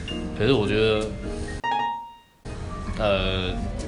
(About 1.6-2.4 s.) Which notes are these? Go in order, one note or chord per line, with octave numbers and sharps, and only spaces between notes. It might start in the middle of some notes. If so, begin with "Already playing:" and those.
A#5
G#5
A#5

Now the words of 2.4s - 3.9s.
呃，